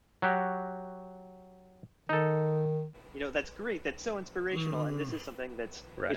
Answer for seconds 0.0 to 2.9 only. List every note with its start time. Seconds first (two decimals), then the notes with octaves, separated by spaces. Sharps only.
0.22 F#3 F#4 G4
2.09 D#3 D#4 A4